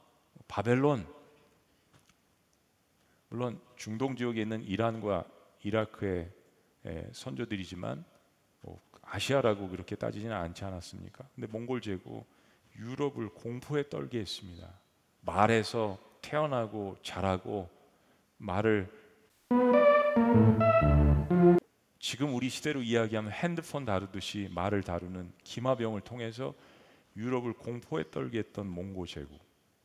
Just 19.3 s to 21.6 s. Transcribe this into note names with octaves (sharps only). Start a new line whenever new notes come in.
B3
D5
A#3
A2
E5
D2
F3